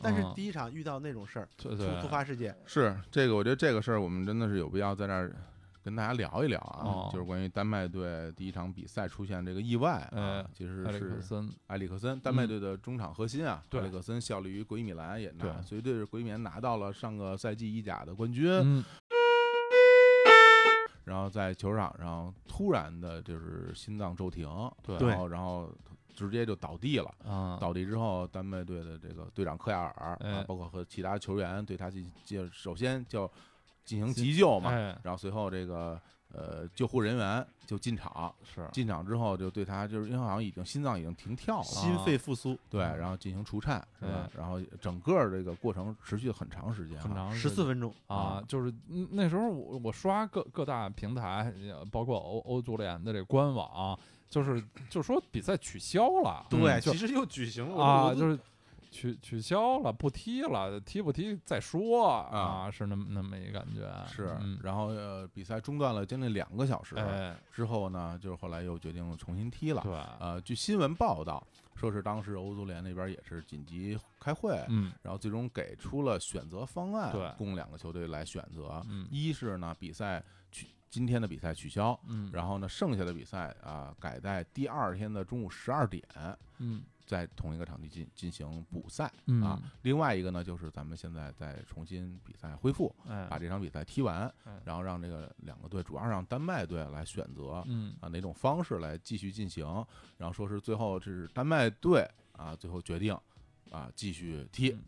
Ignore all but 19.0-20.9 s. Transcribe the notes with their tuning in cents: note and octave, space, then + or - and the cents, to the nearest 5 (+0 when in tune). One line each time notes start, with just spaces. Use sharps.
A#4 +40
B4 +15
A4 +30